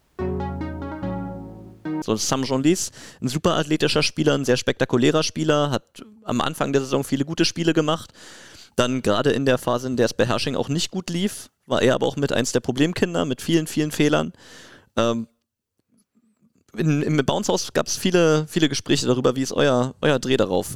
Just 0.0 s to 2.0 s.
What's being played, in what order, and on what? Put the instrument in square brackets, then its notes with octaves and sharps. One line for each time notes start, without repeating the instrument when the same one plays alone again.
[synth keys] E2 C#3 F#3 F#4
C#4
D#4
C#4
D#4
A1 A2 F#3 C#4
D#3 F#3 D#4